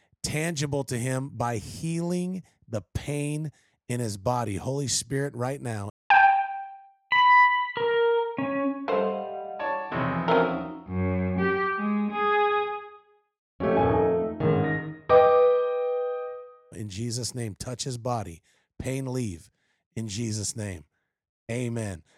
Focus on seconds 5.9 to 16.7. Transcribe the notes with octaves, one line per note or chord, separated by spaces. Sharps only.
G5
B5
A#4
C#4
G3 A3 C5 D#5 F5 F#5
C#5 D5 A5
B1 E2 C3 F3 C#5 G#5
F#3 C4 C#4 D#4 A#4 E5 F5
F#2
G4
G#3
G#4
F2 A3 C#4 G4
D#1 C#4 G#5
D#4 A4
A1 G#2 D#3
A#6
B4 D#5 G5 D6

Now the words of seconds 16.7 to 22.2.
in Jesus' name, touch his body. Pain leave in Jesus' name. Amen.